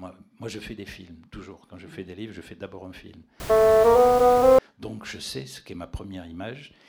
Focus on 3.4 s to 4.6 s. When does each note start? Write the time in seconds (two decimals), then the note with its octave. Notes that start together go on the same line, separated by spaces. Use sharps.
3.49 A3
3.84 A#3
3.96 B3
4.20 B3
4.42 C4